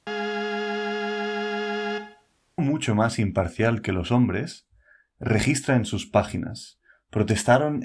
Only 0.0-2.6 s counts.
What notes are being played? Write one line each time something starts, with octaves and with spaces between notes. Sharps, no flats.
G#3 G#4 F5